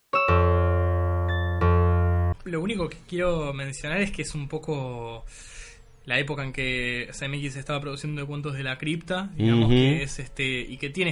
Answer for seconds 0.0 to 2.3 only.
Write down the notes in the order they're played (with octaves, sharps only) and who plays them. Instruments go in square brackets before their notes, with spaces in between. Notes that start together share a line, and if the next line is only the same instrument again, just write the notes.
[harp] C#5 E6
F2
A6
F2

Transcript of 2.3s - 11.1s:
lo único que quiero mencionar es que es un poco la época en que CMX estaba produciendo cuentos de la cripta, digamos que es este y que tiene